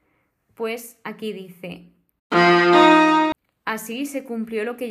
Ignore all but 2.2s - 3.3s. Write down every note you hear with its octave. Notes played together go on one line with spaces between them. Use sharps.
F3
D#4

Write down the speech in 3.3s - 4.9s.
así se cumplió lo que